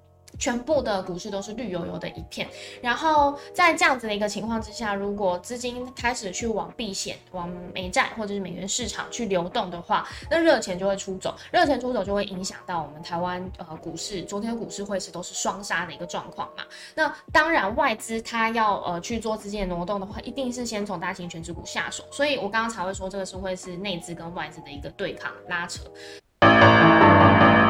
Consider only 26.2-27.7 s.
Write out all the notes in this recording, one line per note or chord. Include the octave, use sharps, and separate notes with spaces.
A1
A1
E3
G2
A1
A1